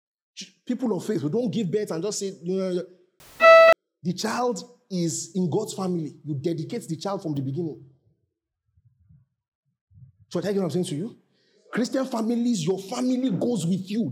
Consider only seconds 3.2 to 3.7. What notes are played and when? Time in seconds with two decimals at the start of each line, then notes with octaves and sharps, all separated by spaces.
3.41 E5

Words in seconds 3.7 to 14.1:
the child is in God's family. You dedicate the child from the beginning. So I tell you what I'm saying to you. Christian families, your family goes with you.